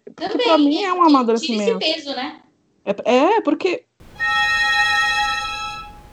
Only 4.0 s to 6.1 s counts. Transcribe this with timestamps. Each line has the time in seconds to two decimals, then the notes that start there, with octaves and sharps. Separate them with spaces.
4.20 G#5 E6 A#6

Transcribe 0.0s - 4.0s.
Porque para mim é um amadurecimento. Tira esse peso, né? É, é porque